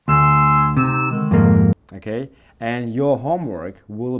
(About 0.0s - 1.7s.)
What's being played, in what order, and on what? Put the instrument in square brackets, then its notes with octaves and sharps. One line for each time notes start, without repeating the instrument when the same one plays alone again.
[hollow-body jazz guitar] D2 [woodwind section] G#5 C6 E6
[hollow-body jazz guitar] C3 [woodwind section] C4 D#4 E6
[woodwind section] D3 D#3 G#3
[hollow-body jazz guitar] F2 G#2 A#3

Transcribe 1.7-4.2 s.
okay? And your homework will